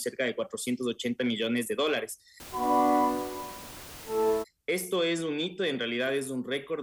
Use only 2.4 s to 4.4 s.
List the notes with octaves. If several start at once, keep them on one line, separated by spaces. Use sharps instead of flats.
B3 D4 F#4 B5
A3 E4 A4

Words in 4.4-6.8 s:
Esto es un hito, en realidad es un récord.